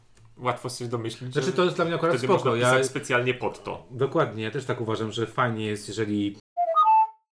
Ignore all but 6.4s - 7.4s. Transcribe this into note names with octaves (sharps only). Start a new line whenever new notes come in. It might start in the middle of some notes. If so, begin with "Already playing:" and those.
F5
E5
D#6
A5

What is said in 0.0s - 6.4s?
łatwo sobie domyślić, Znaczy to jest dla mnie akurat wtedy spoko. można Ja, specjalnie pod to. Dokładnie, ja też tak uważam, że fajnie jest, jeżeli.